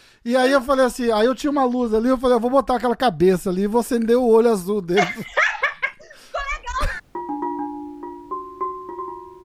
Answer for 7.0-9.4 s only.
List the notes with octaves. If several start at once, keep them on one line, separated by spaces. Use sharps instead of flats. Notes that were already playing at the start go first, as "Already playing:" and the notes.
F4
D4
F4
D4
F4
F#4
F#4
F4
F#4
F4